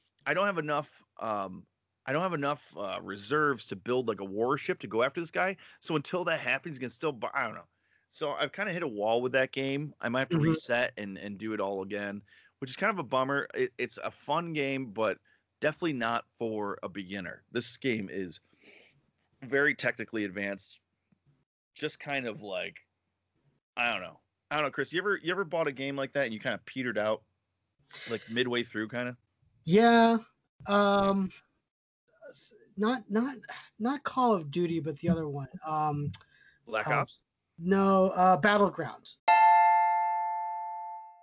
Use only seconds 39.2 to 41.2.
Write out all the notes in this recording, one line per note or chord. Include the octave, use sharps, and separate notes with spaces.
F5 A5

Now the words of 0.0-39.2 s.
i don't have enough um i don't have enough uh, reserves to build like a warship to go after this guy. So until that happens you can still bu- i don't know. So i've kind of hit a wall with that game. I might have to Mhm. reset and and do it all again which is kind of a bummer. It, it's a fun game but definitely not for a beginner. This game is very technically advanced just kind of like i don't know I don't know, Chris. You ever you ever bought a game like that and you kind of petered out, like midway through, kind of? Yeah. Um not not not Call of Duty, but the other one. Um Black Um, Ops. no, uh Battleground.